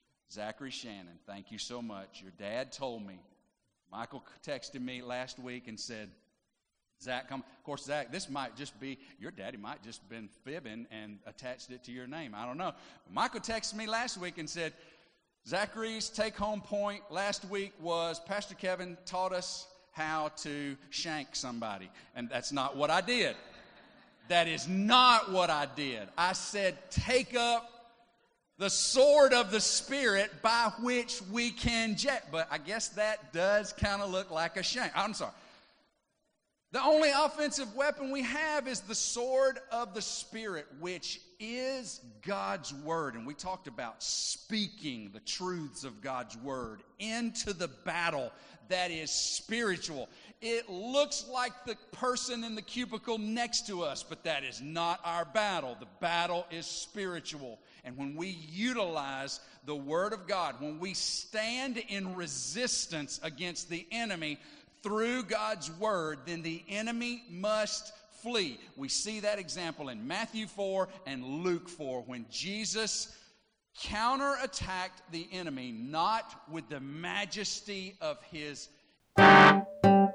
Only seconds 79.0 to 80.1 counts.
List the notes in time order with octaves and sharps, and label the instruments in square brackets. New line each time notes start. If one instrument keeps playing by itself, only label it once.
[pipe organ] D3 F#3 A3 D#4 G4 [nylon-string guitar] G3
[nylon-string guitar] G3